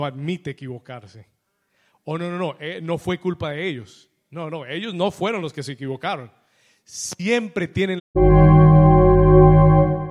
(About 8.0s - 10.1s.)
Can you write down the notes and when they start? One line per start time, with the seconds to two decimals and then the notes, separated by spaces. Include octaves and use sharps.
8.15 G1 D#3 F#4 C#5 G5 C6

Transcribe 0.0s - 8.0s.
admite equivocarse. Oh, no, no, no, eh, no fue culpa de ellos. No, no, ellos no fueron los que se equivocaron. Siempre tienen